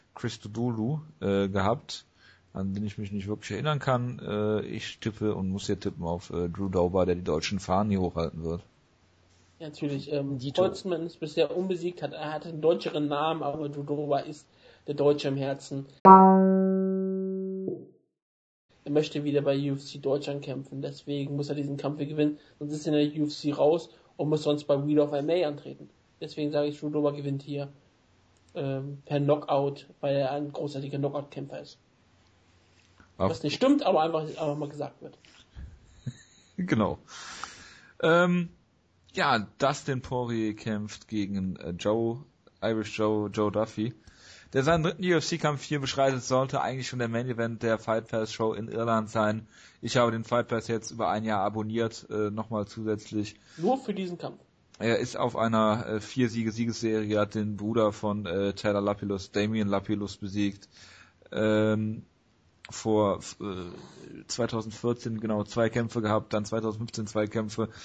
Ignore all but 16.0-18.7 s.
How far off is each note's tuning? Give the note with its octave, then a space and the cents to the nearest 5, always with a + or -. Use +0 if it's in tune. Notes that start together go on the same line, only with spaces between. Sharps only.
F#3 +45